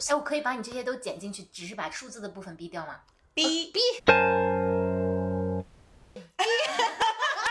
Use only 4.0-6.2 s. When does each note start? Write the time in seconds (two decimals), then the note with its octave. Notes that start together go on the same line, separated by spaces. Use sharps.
4.08 F#2 A#4 C5 G#5 A5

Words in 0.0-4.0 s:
哎，我可以把你这些都剪进去，只是把数字的部分逼掉吗？逼逼，